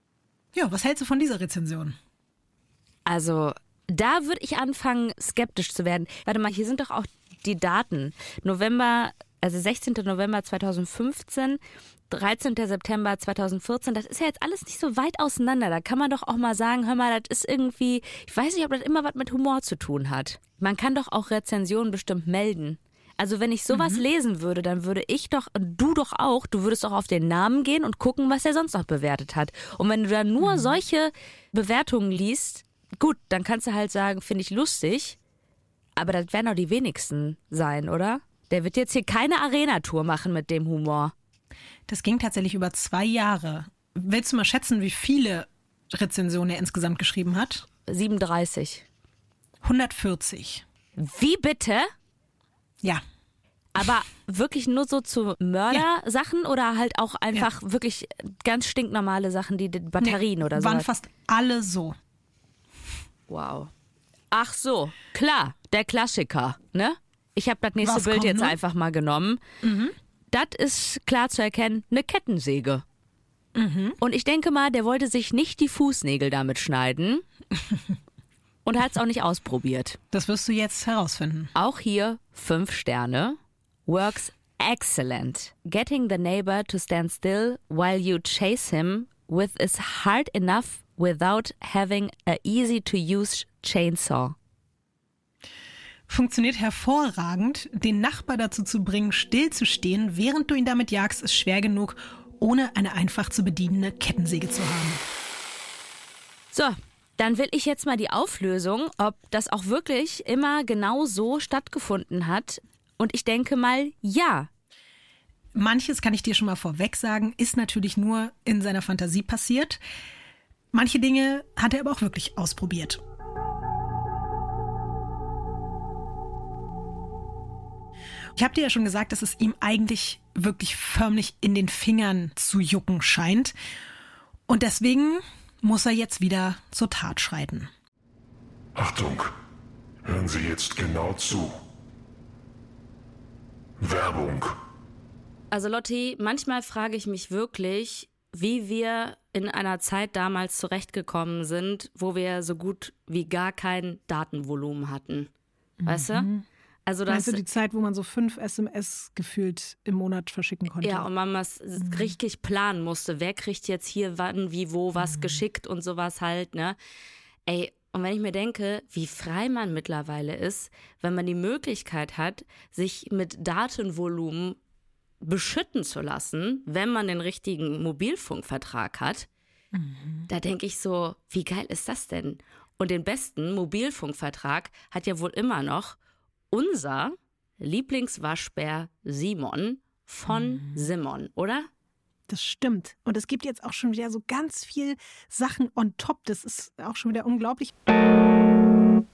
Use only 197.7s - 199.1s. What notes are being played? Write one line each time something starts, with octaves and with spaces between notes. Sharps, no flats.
F#3 A3 A#4 D#5 A5